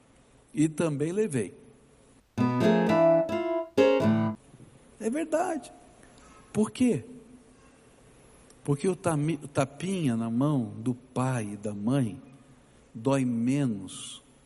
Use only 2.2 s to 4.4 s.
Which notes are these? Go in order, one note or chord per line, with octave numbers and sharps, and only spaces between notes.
B2 B3
F3 A3 C#4 F#4 G#4 A#4
E3 D4 E5 F5
E4 F4
C#4 G#4 A#4 C5
A2 D3 E3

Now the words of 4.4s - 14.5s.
É verdade. Por quê? Porque o tapinha na mão do pai e da mãe dói menos